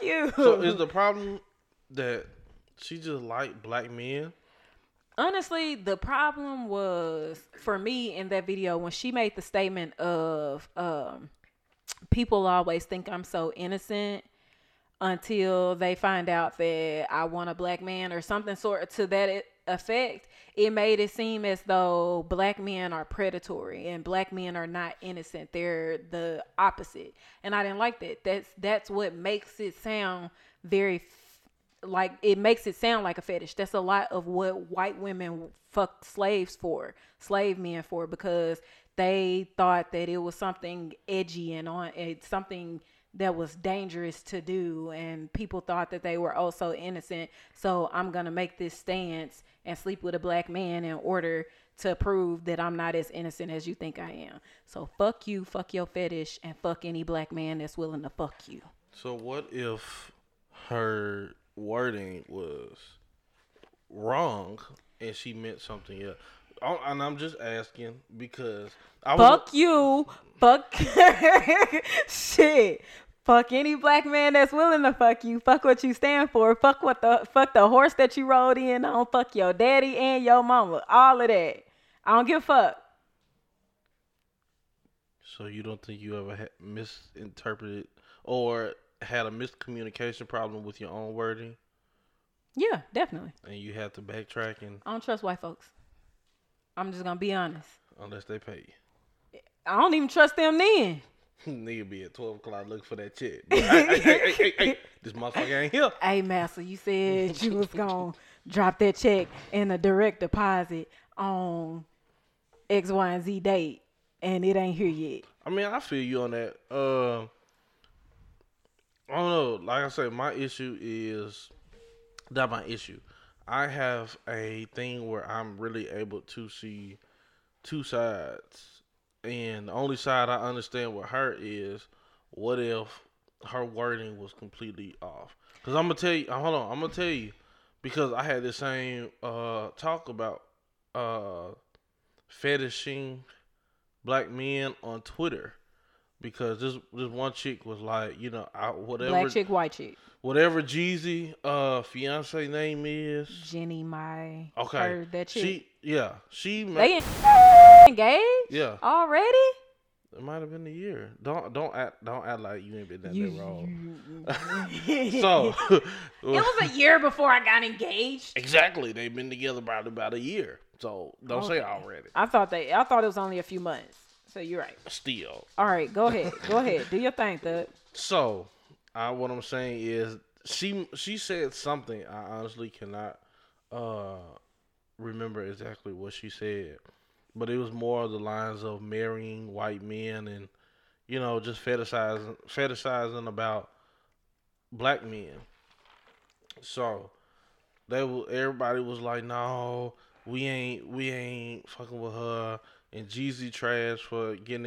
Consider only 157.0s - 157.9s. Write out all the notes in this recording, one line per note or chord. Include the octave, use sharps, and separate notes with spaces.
G#5
F#5
F5